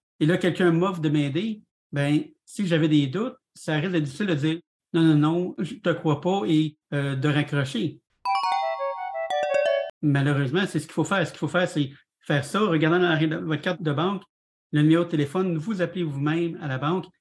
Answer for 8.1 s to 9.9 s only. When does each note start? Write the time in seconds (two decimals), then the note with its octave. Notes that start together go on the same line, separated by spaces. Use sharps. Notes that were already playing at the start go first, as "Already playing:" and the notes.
8.25 G5 B5
8.35 C#6
8.43 F#5 A#5
8.52 G5
8.61 E5
8.78 C#5
8.96 F#5
9.13 E5
9.30 D5 F#5
9.43 D5
9.48 C#5
9.54 D5
9.66 C#5 E5